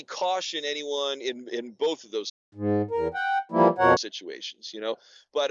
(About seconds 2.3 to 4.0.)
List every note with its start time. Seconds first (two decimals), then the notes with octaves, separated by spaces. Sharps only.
2.55 G#2
2.91 E2 A#4
3.14 F#5 G5
3.52 E3 F3 G3 A#3 E4
3.78 F2 B2 F3 A#4 C#5 F#5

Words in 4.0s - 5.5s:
situations. You know, but